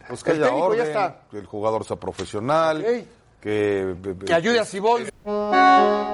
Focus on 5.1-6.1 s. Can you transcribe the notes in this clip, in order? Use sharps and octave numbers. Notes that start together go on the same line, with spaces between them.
G#3
C#4 F#4 C#5 F#5
G#3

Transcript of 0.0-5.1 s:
Pues que el haya técnico orden, ya está. que el jugador sea profesional, que, Que ayude a Siboldi.